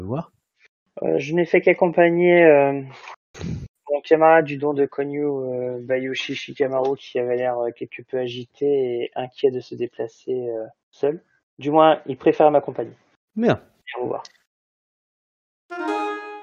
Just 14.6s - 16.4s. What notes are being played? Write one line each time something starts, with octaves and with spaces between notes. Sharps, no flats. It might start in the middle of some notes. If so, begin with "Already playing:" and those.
F4
D#4
G#4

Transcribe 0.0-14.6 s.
voir. Euh, je n'ai fait qu'accompagner euh, mon camarade du don de Konyu, euh, Bayushi Shikamaru, qui avait l'air quelque peu agité et inquiet de se déplacer seul. Du moins, il préfère m'accompagner. Bien. Au revoir.